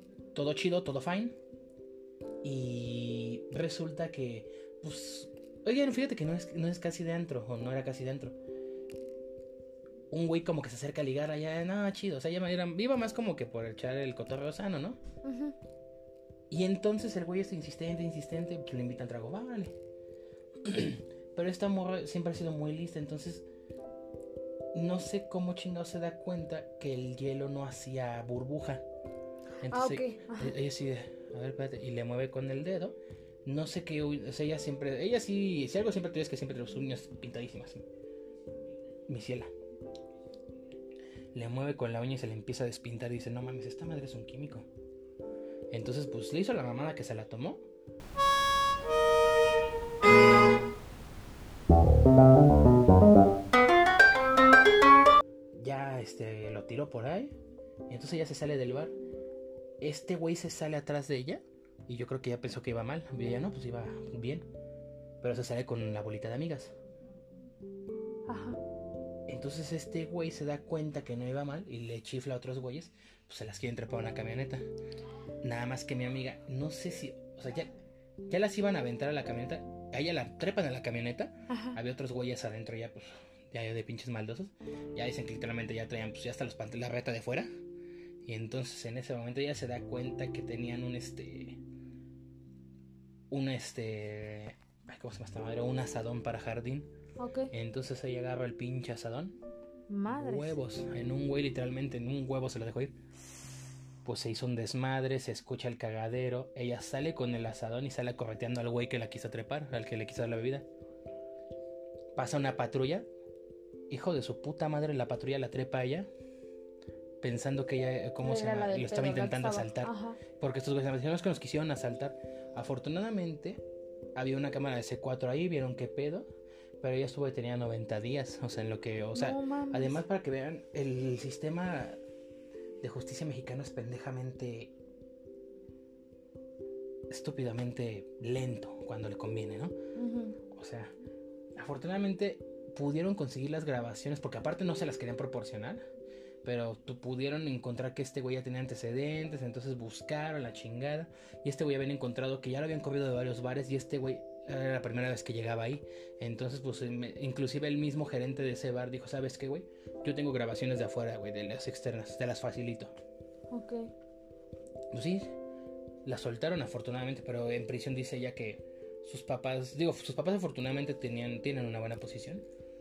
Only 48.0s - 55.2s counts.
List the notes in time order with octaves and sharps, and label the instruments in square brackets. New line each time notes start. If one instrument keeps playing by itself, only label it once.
[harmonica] C#5
[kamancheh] A#4 [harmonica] D#5
[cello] A#2 G#4 [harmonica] G#3 D#6 [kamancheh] B4
[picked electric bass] E2
D1
C3
C3
D3
D2
B2
F#2
G#3
G2
[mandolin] B3
F4
F#4
G5
C4
C4
G5
G#4
C#4
D5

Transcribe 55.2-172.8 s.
Ya, este, lo tiró por ahí. Y entonces ella se sale del bar. Este güey se sale atrás de ella. Y yo creo que ella pensó que iba mal. Y ella no, pues iba bien. Pero se sale con la bolita de amigas. Entonces este güey se da cuenta que no iba mal y le chifla a otros güeyes, pues se las quieren trepar a una camioneta. Nada más que mi amiga, no sé si, o sea, ya, ya las iban a aventar a la camioneta, a ella la trepan a la camioneta, había otros güeyes adentro ya, pues, ya de pinches maldosos, ya dicen que literalmente ya traían, pues ya hasta los la reta de fuera. Y entonces en ese momento ella se da cuenta que tenían un este, un este, ¿cómo se llama esta madre? Un asadón para jardín entonces ella agarra el pinche asadón. Madre. Huevos. En un güey, literalmente, en un huevo se lo dejó ir. Pues se hizo un desmadre, se escucha el cagadero. Ella sale con el asadón y sale correteando al güey que la quiso trepar, al que le quiso dar la bebida. Pasa una patrulla. Hijo de su puta madre, la patrulla la trepa a ella. Pensando que ella, ¿cómo se llama? Lo estaba intentando asaltar. Porque estos güeyes que nos quisieron asaltar. Afortunadamente, había una cámara de C4 ahí, vieron qué pedo pero ella estuvo detenida 90 días, o sea, en lo que, o sea, además para que vean, el sistema de justicia mexicano es pendejamente estúpidamente lento cuando le conviene, ¿no? O sea, afortunadamente pudieron conseguir las grabaciones porque aparte no se las querían proporcionar, pero pudieron encontrar que este güey ya tenía antecedentes, entonces buscaron la chingada y este güey habían encontrado que ya lo habían corrido de varios bares y este güey era la primera vez que llegaba ahí. Entonces, pues, inclusive el mismo gerente de ese bar dijo, ¿sabes qué, güey? Yo tengo grabaciones de afuera, güey, de las externas, te las facilito. Ok. Pues sí, la soltaron afortunadamente, pero en prisión dice ella que sus papás, digo, sus papás afortunadamente tenían, tienen una buena posición.